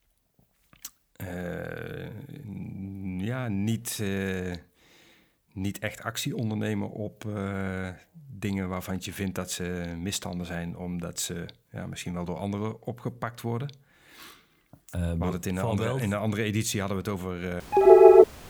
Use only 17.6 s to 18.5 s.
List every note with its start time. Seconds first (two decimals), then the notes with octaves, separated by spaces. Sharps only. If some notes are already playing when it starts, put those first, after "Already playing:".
17.72 G#5
17.77 G4
17.81 E5
17.85 F#4
17.90 A4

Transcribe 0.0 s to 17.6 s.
Uh, ja, niet, uh, niet echt actie ondernemen op dingen waarvan je vindt dat ze misstanden zijn, omdat ze ja, misschien wel door anderen opgepakt worden. Uh, we het in, een andere, in andere editie hadden we het over,